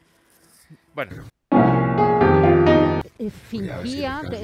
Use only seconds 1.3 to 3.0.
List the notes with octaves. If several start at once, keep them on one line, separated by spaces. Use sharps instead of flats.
C2 A#2 F3 C#4
G#4
F2 D#3 G4
F4
D#4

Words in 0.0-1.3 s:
Bueno,